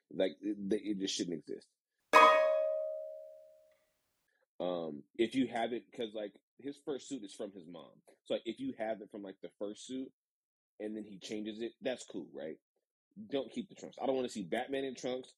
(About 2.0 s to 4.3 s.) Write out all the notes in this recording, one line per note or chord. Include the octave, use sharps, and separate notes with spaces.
C#5 D#5 C6 C#6